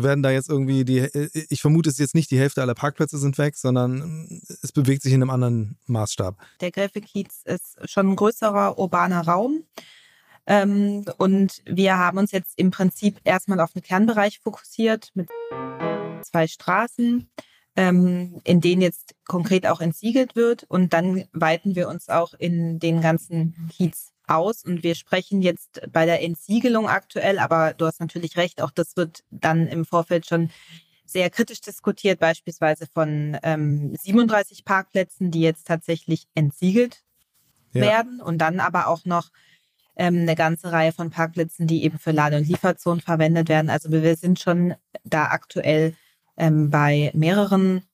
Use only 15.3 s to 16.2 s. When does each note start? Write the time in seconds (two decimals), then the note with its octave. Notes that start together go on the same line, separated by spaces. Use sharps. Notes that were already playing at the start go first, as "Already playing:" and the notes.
Already playing: A#4
15.51 C3
15.80 E3 G#3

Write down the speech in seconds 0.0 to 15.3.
werden da jetzt irgendwie die, äh, ich vermute es jetzt nicht, die Hälfte aller Parkplätze sind weg, sondern es bewegt sich in einem anderen Maßstab. Der Gräfekiez ist schon ein größerer urbaner Raum. Ähm, und wir haben uns jetzt im Prinzip erstmal auf den Kernbereich fokussiert mit